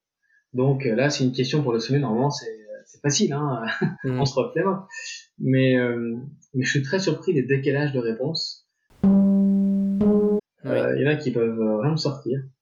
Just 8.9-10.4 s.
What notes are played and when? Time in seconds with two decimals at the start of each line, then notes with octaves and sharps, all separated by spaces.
9.04 G3
10.01 G#3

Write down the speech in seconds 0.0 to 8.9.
Donc là, c'est une question pour le sommet. Normalement, c'est facile, hein, Mm. on se mains. Mais, euh, mais je suis très surpris des décalages de réponses.